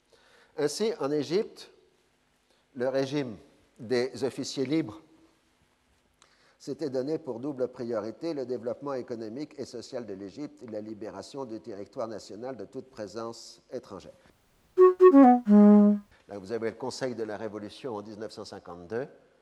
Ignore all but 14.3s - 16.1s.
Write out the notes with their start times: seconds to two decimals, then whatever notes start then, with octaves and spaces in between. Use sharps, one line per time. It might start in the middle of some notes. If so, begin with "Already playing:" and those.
14.77 F#4
15.00 F#4
15.12 C#4
15.23 B3
15.46 G#3